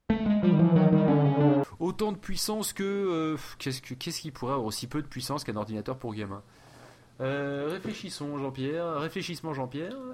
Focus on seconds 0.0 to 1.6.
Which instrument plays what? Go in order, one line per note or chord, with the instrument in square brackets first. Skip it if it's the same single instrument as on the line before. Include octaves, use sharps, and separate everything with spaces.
[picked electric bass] A3
G#3
[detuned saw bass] F3 [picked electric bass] G3
[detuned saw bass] D#3
[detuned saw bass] E3 [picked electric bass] F3
[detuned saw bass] D#3 [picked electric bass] F#3
[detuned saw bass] D#3 [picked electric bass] G3
[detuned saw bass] D3 [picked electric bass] C#4
[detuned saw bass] C#3 [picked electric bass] C#4
[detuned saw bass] D3 [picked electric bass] D4
[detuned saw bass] C#3